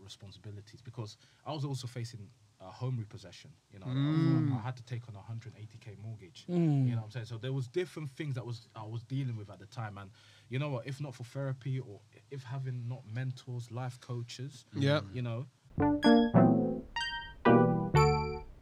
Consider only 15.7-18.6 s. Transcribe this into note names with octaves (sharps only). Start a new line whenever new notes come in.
G1 D3 D4
A#3 D4 G#6
A#2 E3 F#3 A3 B3 C4
A#5 G6
B2 E3 G3 A#3 G4 B4
D2 F#4 A4 D7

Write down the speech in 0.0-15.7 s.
responsibilities because I was also facing a home repossession. You know, I, Mm. was- I had to take on a 180k mortgage. Mm. You know what I'm saying? So there was different things that was I was dealing with at the time, and you know what? If not for therapy or if having not mentors, life coaches, Yeah. you know,